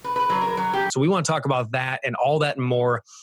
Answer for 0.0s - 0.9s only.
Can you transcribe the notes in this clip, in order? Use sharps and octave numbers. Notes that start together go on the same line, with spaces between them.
B4
B4
F#3
A#4
F#3
G4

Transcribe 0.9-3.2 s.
So we want to talk about that and all that and more